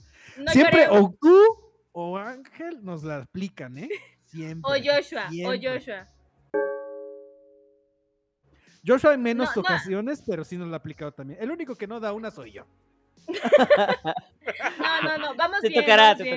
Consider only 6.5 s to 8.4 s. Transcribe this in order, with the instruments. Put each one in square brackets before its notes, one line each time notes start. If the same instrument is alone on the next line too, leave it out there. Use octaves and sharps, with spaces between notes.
[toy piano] D#4 G#4 C#5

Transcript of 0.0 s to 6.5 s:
No Siempre o tú o Ángel nos la aplican, ¿eh? Siempre. O Joshua, o. Joshua.